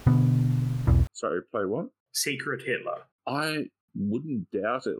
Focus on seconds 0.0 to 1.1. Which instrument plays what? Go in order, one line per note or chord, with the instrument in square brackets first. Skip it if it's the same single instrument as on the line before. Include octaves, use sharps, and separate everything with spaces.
[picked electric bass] B2 D3 B3
B1 E2 E3